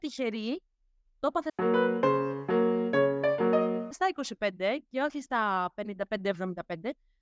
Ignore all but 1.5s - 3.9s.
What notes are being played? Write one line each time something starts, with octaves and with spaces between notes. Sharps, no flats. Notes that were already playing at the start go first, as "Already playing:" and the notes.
F#3 A#3
B4
C#3 C5
F#3 A#3
C#3 C#5
D5
F#3 A#3
D#5